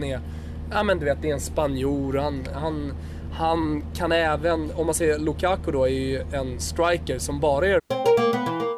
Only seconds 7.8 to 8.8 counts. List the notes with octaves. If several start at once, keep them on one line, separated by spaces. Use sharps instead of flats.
C4
A#4
A#3
B3
E3
A#3